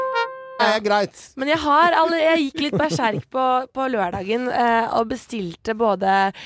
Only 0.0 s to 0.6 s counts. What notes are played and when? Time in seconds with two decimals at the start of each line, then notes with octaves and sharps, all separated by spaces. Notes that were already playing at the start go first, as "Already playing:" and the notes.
Already playing: C5
0.14 A#4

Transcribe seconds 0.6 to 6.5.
Ja. er greit. Men jeg har alle, Jeg gikk litt berserk på, på lørdagen eh, og bestilte både